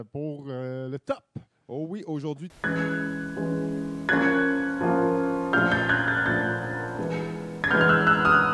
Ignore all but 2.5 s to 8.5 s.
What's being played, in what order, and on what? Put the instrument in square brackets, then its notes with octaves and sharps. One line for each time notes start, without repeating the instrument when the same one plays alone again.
[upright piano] E3 G#3 C#4 F#6 G#6
E3 G#3 C#4
F3 A#3 C#4 F4 F#6 G#6
F3 A#3 C#4 F4
A#2 F3 A3 D4 F4 F6 G6
G6 A6
F#6 G#6
G6 A6
A#2 F3 A3 D4 F4 G6 A6
E3 G#3 B3
G#6
E3 G#3 B3 F6 G6
F6
E6 F#6
E6 F#6
D#6 F6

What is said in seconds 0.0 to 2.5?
pour euh, le top. Oh oui, aujourd'hui,